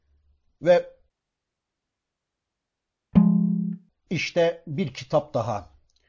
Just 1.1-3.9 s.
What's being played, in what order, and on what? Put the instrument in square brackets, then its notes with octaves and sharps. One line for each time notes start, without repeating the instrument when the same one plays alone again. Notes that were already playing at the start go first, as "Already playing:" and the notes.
[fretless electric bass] F3 G3 G#3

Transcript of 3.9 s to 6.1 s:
işte bir kitap daha.